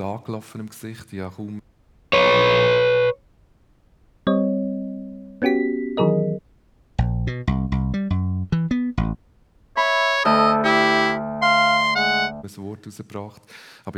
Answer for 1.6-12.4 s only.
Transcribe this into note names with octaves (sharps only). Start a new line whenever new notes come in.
B4 C#5
G3 C4 C#5 D#5
B3 C#4 F#4 G4 B6
D#3 E3 F#3 G#4 A#4 D#5
A#1
B2
C2
C2
G3
F#2
E3
B3
A1
C#5 E5 B5
D2 A4 D#5 E6
E4 G4
F5 C6
G#3 F#5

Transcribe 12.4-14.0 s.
ein Wort rausgebracht, aber